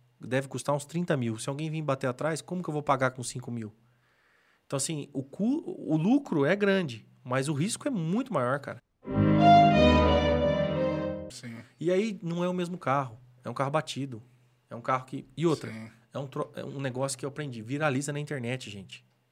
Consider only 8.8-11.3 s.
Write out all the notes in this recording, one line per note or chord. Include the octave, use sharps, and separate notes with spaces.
G#1 G#2 D#3 G3 C4
F5
D#2 D3 G3 B3 D#4 D#5
D5
F2 D#3 G3 C4 D#4 D5
C5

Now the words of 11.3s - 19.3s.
Sim. E aí não é o mesmo carro. É um carro batido. É um carro que. E outra, Sim. é um, tro- é um negócio que eu aprendi. Viraliza na internet, gente.